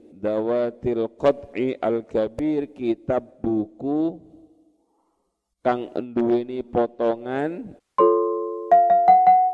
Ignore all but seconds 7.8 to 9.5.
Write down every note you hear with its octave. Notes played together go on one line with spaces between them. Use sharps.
F4 A4 C#5 C6
F5
F5
F#5
F#5